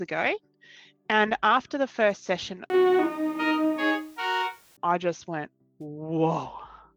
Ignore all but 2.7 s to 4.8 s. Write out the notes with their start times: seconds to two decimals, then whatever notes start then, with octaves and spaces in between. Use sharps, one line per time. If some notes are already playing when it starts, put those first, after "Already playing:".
Already playing: F#4
2.99 D#4
3.38 D#4 A#4 D#5
3.78 G#4 C#5
4.17 F#4 A#4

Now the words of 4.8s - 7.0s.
I just went, whoa,